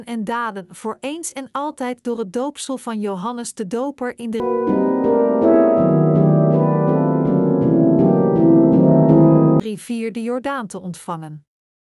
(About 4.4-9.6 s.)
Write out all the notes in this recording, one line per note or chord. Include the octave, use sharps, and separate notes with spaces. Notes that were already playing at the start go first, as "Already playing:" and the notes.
Already playing: A#3 F#4 B4
G3 C4 D#4
A3 D4 G4 A#4
B3 E4 G#4 C#5 E5
D#3 F#3 B3
D#3 F#3 A3 D4 G4
B3 D4 G4 B4 D5
C4 F4 A4
D3 F#3 A#3 C#4
C3 E3 A3
D3 F#3 A#3 D#4 G4
E3 A3 C4
D#3 F#3 A3 C4 D#4
D#3 G#3 C4 E4 G#4